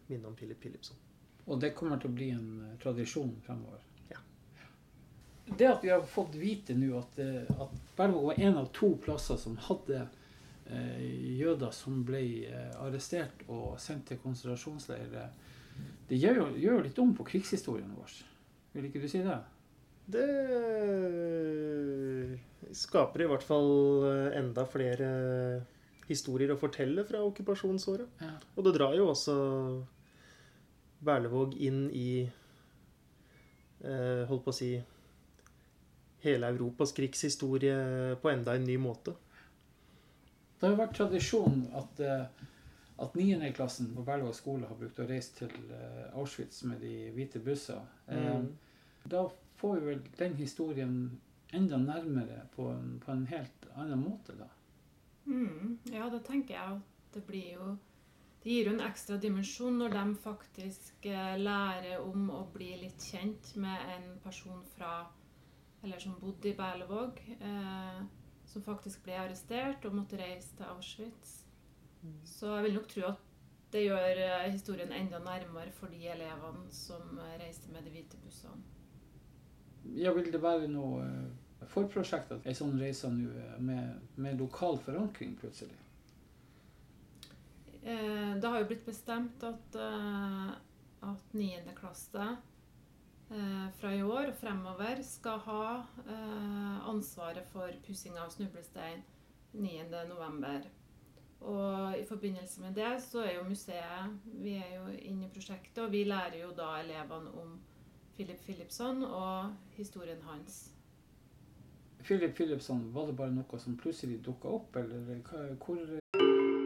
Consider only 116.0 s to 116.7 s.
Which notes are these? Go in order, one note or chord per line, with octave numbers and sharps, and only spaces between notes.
G4
C#4 F4 A4
C#4